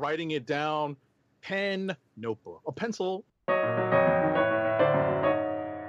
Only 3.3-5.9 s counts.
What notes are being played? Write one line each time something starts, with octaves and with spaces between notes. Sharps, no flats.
F#3 C#5 D#5
A#2
F#3
F2 C#5 D#5
F2
D#3
A2 B4 C#5
A2
A2
D3 C5 D5
F#2
F#3
G#2 C#5 D#5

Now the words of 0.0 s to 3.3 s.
writing it down, pen, notebook, a pencil,